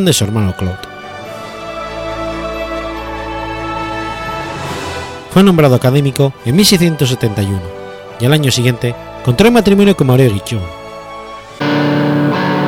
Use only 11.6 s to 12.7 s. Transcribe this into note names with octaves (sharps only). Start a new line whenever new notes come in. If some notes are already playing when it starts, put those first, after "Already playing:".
Already playing: D3 F#3 A#3 D4
D3 F#3 B3